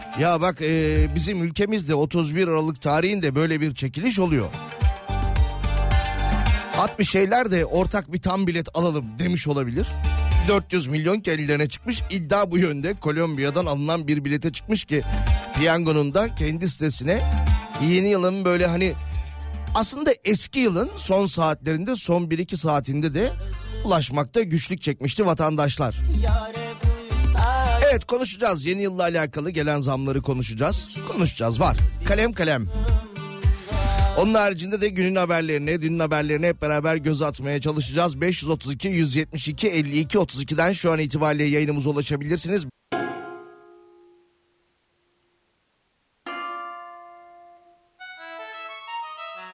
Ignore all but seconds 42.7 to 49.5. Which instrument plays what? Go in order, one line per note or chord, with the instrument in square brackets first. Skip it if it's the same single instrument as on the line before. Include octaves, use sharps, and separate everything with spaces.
[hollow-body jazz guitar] F4 G#4 F5 F#5
[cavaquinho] F4 D5
[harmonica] F#5
E4
A4
E5
C#6
A#5
D#5
E5
F#3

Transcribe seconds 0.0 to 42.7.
ya bak e, bizim ülkemizde 31 Aralık tarihinde böyle bir çekiliş oluyor. At bir şeyler de ortak bir tam bilet alalım demiş olabilir. 400 milyon kendilerine çıkmış. İddia bu yönde. Kolombiya'dan alınan bir bilete çıkmış ki Piyango'nun da kendi sitesine yeni yılın böyle hani aslında eski yılın son saatlerinde son 1-2 saatinde de ulaşmakta güçlük çekmişti vatandaşlar. Evet konuşacağız yeni yılla alakalı gelen zamları konuşacağız. Konuşacağız var kalem kalem. Onun haricinde de günün haberlerine, dünün haberlerine hep beraber göz atmaya çalışacağız. 532 172 52 32'den şu an itibariyle yayınımıza ulaşabilirsiniz.